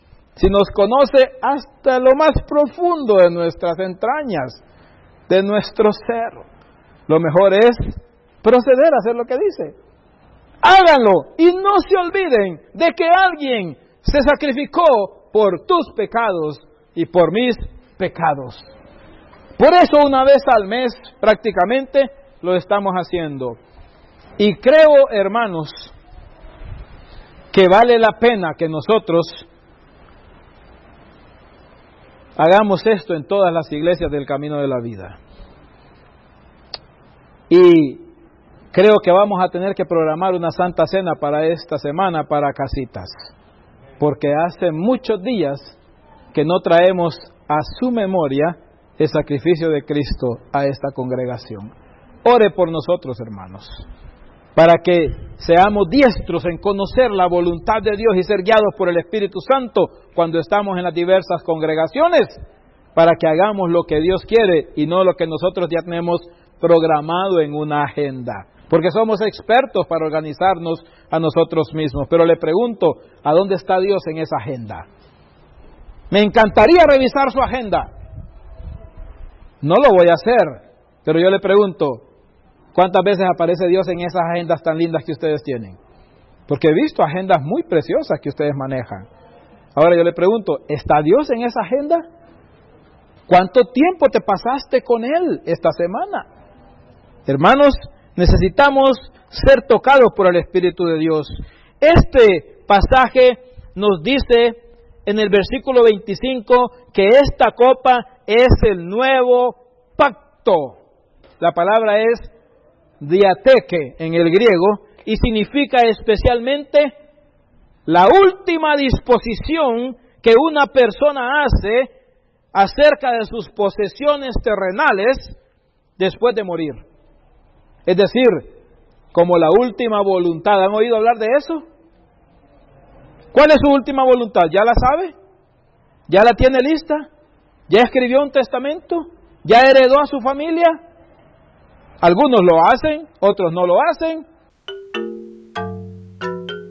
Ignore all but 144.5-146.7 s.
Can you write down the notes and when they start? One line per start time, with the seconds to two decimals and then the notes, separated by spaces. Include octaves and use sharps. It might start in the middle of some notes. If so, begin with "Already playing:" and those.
144.68 G4
144.94 A3 F4 G4 A#4
145.56 G2 F#3 A4 F5 D6 G6
146.21 F3 F#4 B4 B5 A6
146.49 G#4 F6